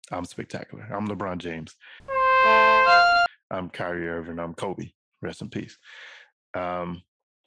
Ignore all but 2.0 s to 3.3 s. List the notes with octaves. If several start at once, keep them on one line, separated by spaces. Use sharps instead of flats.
C5
A3
F5 F6